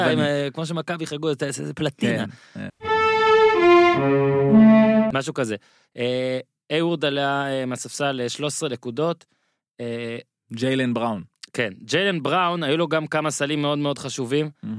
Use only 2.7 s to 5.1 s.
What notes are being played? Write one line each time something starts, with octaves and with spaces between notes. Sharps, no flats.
A4
F4
C#3
A3